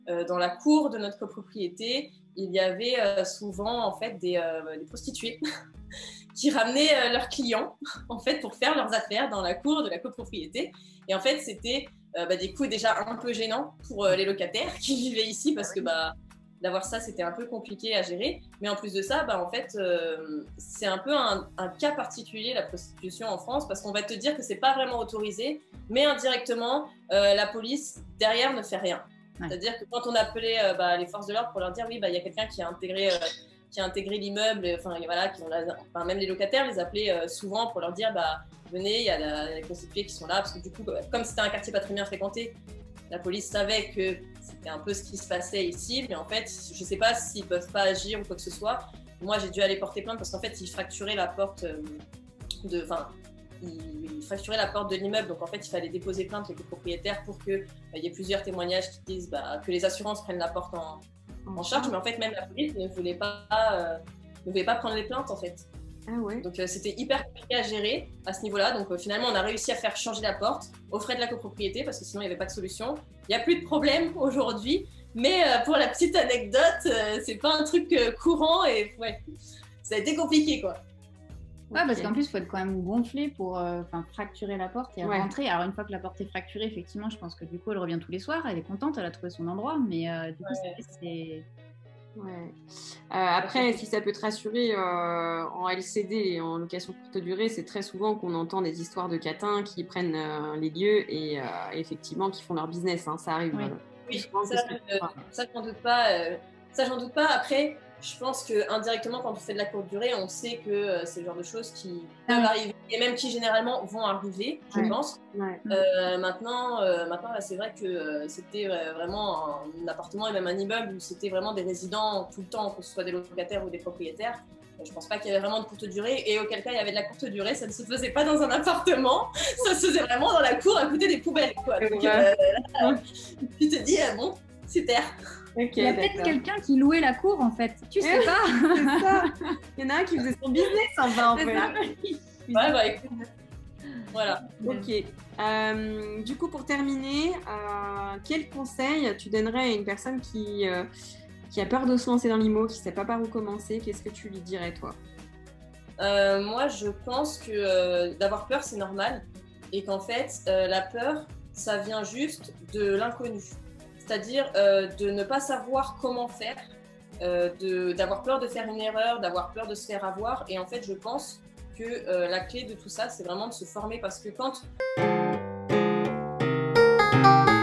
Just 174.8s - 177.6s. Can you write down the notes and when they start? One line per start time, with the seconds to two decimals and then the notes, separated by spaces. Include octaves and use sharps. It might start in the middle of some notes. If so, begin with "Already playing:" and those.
Already playing: C5
174.97 D3 F3 G#3
175.33 G2
175.69 D3 F3 G#3
176.05 D2
176.40 C3 D#3
176.75 D2 A#4
176.99 G#4
177.12 C3 D#3
177.24 G4
177.47 A2 G#4